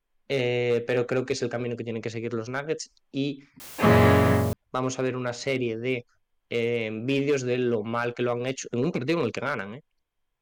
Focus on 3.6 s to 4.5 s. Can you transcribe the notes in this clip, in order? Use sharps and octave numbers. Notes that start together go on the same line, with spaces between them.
F#2 A#2 C#3 E3 G#3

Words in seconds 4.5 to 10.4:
vamos a ver una serie de eh, vídeos de lo mal que lo han hecho en un partido en el que ganan, ¿eh?